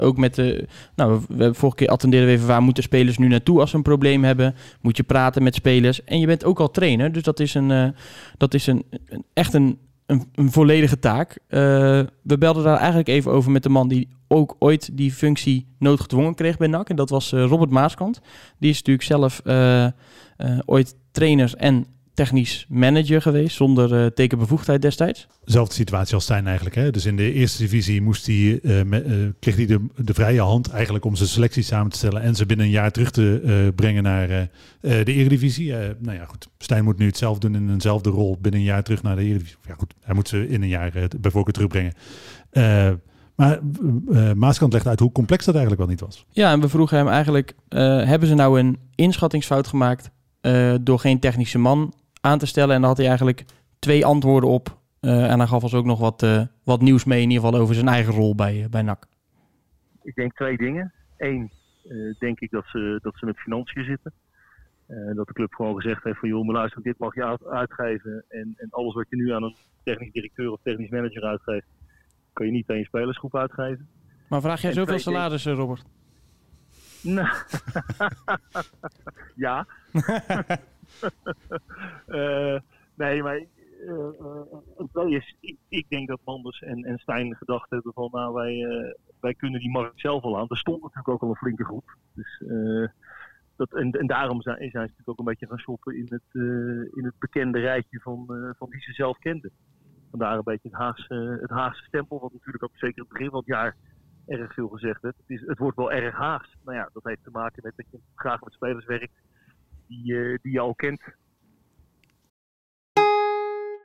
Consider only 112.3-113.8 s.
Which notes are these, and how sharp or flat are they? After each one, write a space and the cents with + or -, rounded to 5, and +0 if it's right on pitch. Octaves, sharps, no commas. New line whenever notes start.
G#4 +0